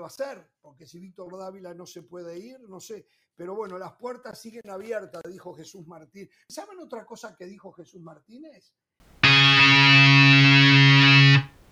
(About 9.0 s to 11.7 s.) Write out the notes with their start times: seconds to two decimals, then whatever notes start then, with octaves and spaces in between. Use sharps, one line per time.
9.25 C#3 G#4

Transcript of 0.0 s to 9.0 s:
a hacer, porque si Víctor Dávila no se puede ir, no sé. Pero bueno, las puertas siguen abiertas, dijo Jesús Martín. ¿Saben otra cosa que dijo Jesús Martínez?